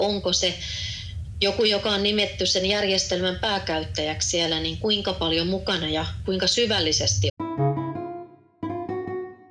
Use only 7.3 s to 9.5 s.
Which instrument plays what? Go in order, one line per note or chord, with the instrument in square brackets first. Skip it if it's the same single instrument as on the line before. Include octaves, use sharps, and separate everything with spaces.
[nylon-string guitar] E4
[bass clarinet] C#3 [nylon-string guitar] D#4
[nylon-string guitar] E4
F4
E4
F4
F#4
F#4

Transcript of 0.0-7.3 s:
onko se joku, joka on nimetty sen järjestelmän pääkäyttäjäksi siellä, niin kuinka paljon mukana ja kuinka syvällisesti